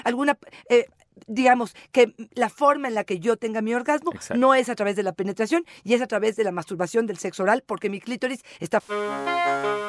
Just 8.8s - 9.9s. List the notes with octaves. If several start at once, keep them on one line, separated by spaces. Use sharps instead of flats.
G#3
C#3
F4
C#3
G#3